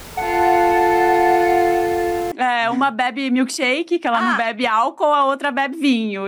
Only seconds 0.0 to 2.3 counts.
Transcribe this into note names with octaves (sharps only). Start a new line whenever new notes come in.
F4 A4 F#5 A5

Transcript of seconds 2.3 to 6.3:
É, uma bebe milkshake, que ela Ah. não bebe álcool, a outra bebe vinho.